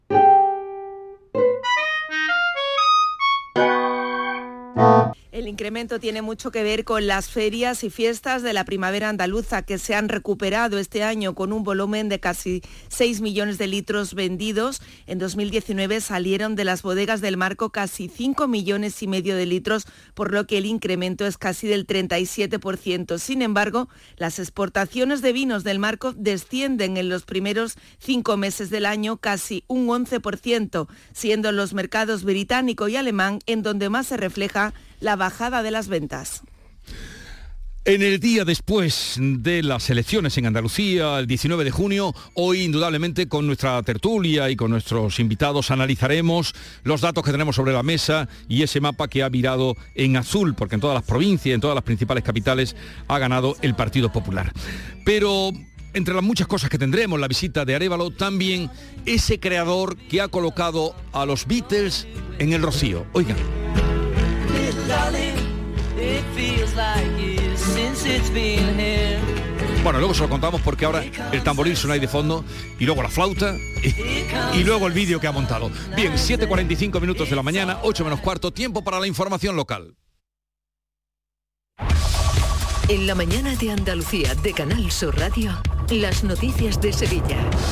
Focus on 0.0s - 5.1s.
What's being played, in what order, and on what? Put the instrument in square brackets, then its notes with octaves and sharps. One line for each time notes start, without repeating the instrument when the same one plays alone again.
[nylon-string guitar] G4 G#4 G5
B4 C5
[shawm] B5
D#5
D#4
F5
C#5
D#6
C#6
[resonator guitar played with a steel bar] B3 [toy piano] F#4 D#5 G#5 [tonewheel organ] G5 C#6
[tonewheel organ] A#2 [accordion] A3 B3 [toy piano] E4 E5 F5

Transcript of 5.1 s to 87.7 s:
El incremento tiene mucho que ver con las ferias y fiestas de la primavera andaluza que se han recuperado este año con un volumen de casi 6 millones de litros vendidos. En 2019 salieron de las bodegas del marco casi 5 millones y medio de litros, por lo que el incremento es casi del 37%. Sin embargo, las exportaciones de vinos del marco descienden en los primeros cinco meses del año casi un 11%, siendo los mercados británico y alemán en donde más se refleja la bajada de las ventas. En el día después de las elecciones en Andalucía, el 19 de junio, hoy indudablemente con nuestra tertulia y con nuestros invitados analizaremos los datos que tenemos sobre la mesa y ese mapa que ha virado en azul, porque en todas las provincias, en todas las principales capitales ha ganado el Partido Popular. Pero entre las muchas cosas que tendremos, la visita de Arevalo, también ese creador que ha colocado a los Beatles en el Rocío. Oigan. Bueno, luego se lo contamos porque ahora el tamboril suena ahí de fondo y luego la flauta y, y luego el vídeo que ha montado. Bien, 7.45 minutos de la mañana, 8 menos cuarto, tiempo para la información local. En la mañana de Andalucía de Canal Sur Radio, las noticias de Sevilla.